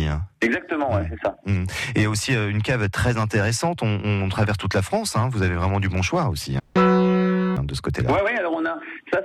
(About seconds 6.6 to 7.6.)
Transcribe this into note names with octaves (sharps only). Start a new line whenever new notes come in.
F#3 B4 E6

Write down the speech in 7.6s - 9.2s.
de ce côté-là. Ouais, ouais. Alors on a ça,